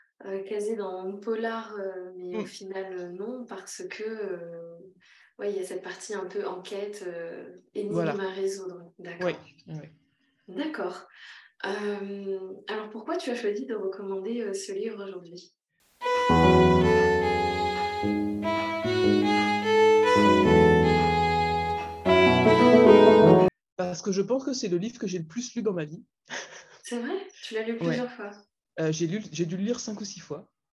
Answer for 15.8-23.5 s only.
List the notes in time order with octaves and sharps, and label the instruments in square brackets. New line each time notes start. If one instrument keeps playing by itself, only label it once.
[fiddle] B4
[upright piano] E2
F#2
[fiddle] A4
G#4
[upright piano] G#2
[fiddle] E4
[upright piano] A2 [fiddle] F#4
[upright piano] G#2
[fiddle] G#4
A4
B4
[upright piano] G#2
F#2
[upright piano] E2 [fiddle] A4
[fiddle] G#4
[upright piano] F#2 [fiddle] E4
[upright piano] B2
[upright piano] A3 [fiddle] E4
[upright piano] B3
A3
[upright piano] G#3 [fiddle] D#4
[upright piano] A3
E3
F#3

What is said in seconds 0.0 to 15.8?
casé dans un polar, mais au mm. final non, parce que oui, il y a cette partie un peu enquête, euh, énigme à résoudre. D'accord. Oui, D'accord. Euh, alors pourquoi tu as choisi de recommander euh, ce livre aujourd'hui?